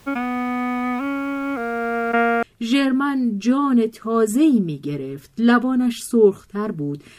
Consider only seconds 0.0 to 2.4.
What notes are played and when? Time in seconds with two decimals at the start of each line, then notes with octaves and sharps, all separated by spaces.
0.07 C#4
0.15 B3
1.00 C#4
1.57 A#3
2.13 A#3